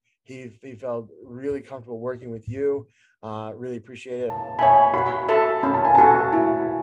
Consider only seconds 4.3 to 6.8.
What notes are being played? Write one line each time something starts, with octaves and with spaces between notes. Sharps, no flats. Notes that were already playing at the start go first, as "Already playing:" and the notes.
Already playing: A5
C#5 E5 G#5 B5
F#4 B5
A4 E5 A5
C#4 B5
A5
G#5
F#4 A4 A5
E4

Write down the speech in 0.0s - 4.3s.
He, he felt really comfortable working with you. Uh, really appreciate it.